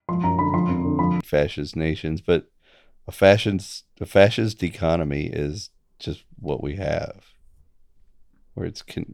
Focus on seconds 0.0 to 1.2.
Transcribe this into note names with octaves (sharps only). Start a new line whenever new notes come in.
F3 C6
F#2 A#5
D3 B5
F3 C6
F2
D3
F3 B5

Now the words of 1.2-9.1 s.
fascist nations. But a fascist, a fascist economy is just what we have where it's con-